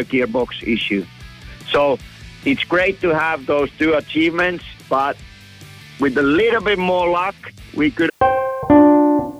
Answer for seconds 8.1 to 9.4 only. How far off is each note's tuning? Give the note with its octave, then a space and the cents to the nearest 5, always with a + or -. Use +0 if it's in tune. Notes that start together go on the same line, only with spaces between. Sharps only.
C5 +15 G5 -10
D4 +0 F4 +35